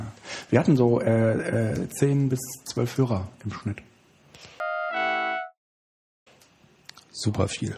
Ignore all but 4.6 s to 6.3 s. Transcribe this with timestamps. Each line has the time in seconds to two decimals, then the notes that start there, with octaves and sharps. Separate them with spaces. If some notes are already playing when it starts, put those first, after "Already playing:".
Already playing: D#5 F5
4.92 A3 C#4 E4 G4 E5 F#5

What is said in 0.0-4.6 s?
Wir hatten so äh, äh, 10 bis 12 Hörer im Schnitt.